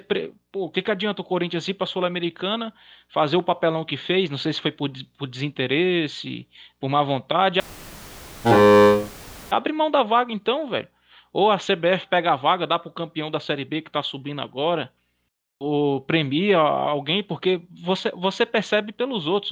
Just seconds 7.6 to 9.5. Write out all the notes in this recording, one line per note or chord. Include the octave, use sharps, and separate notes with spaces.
A#2
G#2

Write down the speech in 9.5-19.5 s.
Abre mão da vaga então, velho. Ou a CBF pega a vaga, dá pro campeão da Série B que tá subindo agora. Ou premia alguém, porque você, você percebe pelos outros.